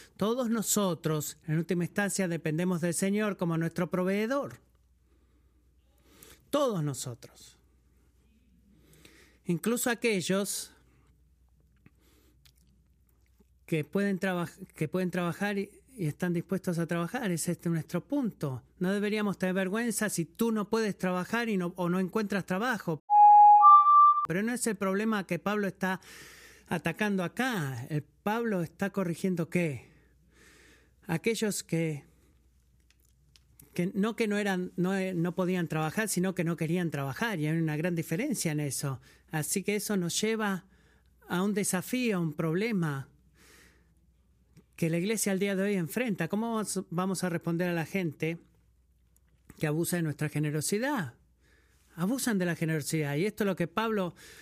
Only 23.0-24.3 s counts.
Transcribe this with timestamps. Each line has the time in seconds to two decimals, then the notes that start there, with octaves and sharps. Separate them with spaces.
23.10 G#5
23.61 D6